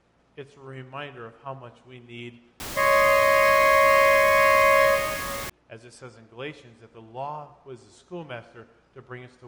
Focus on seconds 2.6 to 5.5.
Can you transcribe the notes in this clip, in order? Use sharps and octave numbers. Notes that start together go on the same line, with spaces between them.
C#5 D#5 C6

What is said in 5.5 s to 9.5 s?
as it says in Galatians, that the law was the schoolmaster to bring us to